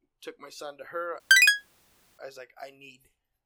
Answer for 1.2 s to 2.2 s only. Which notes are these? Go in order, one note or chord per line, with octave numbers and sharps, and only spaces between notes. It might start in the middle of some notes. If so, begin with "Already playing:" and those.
G6
B6
D#7
G#6